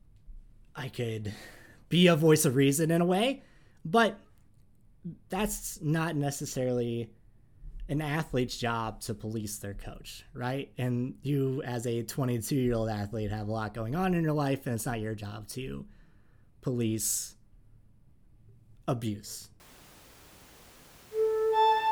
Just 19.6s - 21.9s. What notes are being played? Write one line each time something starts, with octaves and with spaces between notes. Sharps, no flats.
A4
A5